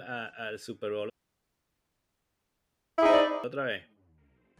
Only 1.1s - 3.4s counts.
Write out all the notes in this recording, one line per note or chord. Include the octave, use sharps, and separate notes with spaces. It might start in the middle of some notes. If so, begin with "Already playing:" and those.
D#4 E4 G#4 C5 D5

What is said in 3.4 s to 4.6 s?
otra vez.